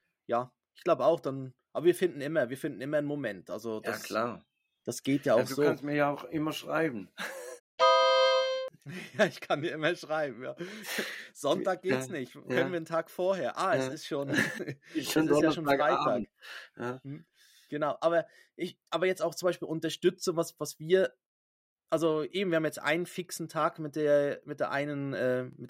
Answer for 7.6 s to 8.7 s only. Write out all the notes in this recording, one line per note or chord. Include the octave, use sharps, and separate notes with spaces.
C5 E5 B5 D#6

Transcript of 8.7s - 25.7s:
Ja, ich kann dir immer schreiben, ja. Sonntag geht's Ja, nicht. Können ja. wir einen Tag vorher. Ah, es Ja. ist schon, es ist ja schon Freitag. Ja. Genau, aber ich, aber jetzt auch zum Beispiel Unterstützung, was, was wir, also eben, wir haben jetzt einen fixen Tag mit der, mit der einen, äh, mit